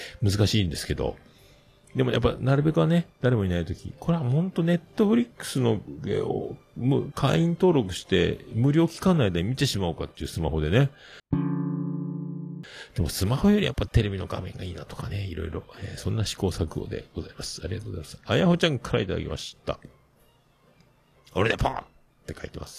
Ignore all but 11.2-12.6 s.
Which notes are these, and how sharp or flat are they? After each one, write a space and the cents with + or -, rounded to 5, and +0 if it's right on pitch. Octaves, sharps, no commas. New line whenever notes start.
D3 -15 F3 +0 C#4 +0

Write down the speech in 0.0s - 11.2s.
難しいんですけど、でもやっぱ、なるべくはね、誰もいないとき、これは本当ネットフリックスの、えを会員登録して、無料期間内で見てしまおうかっていうスマホでね。